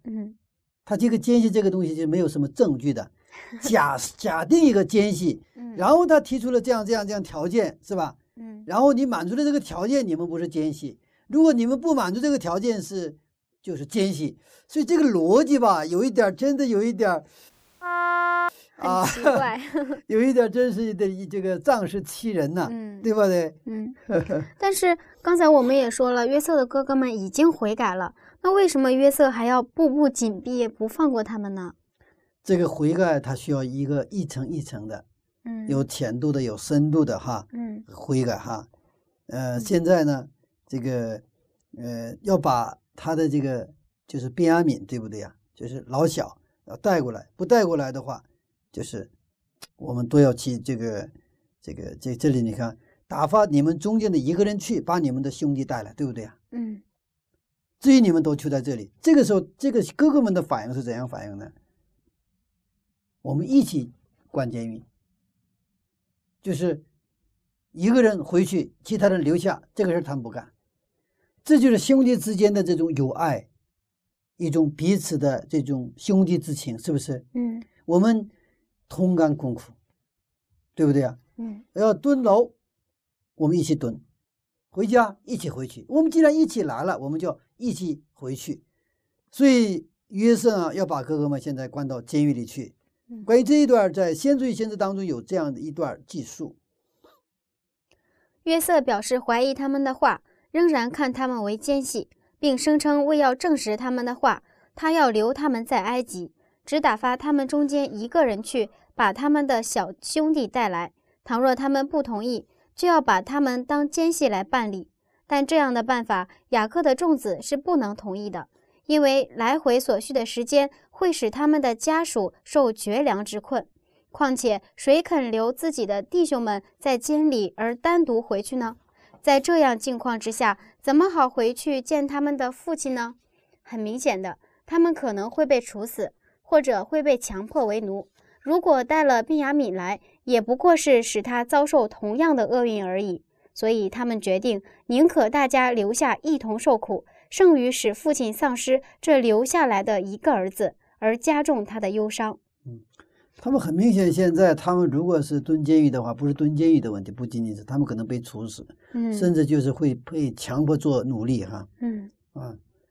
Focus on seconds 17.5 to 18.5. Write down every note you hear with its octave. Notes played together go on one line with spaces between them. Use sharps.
F4